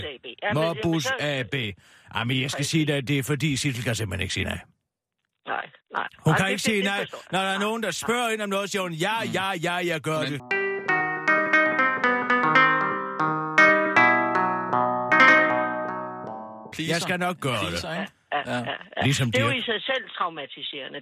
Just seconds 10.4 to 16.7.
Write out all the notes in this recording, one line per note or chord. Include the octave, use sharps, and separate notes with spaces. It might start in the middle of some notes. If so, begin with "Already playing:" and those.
Already playing: B2
G3 G4
D#3 F#4
G3 D#4
D#4
B2
C4
G3 B3
B3
D#3
C4
G3
D#3
G3 D#4
B2 E4
F#3
B2
F#3 D#4
C4
D#4
B2
F#3
A2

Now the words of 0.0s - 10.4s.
AB. Jamen, Morbus jamen, så- AB. Jamen, jeg skal sige dig, at det er fordi, Sissel kan simpelthen ikke sige nej. Nej, nej. Hun nej, kan det- ikke det- sige det nej. jeg. Når der er Nej, nogen, der spørger ind om noget, siger hun, ja, ja, ja, jeg gør Men det.